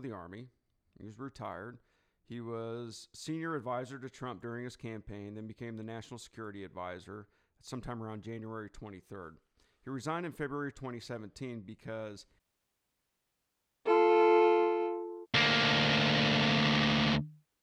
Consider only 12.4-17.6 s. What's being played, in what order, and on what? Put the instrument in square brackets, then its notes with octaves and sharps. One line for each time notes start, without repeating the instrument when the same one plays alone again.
[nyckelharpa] F4 A4
[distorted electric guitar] D2 A#3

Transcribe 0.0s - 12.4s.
of the army. He was retired. He was senior advisor to Trump during his campaign, then became the national security advisor sometime around January 23rd. He resigned in February 2017 because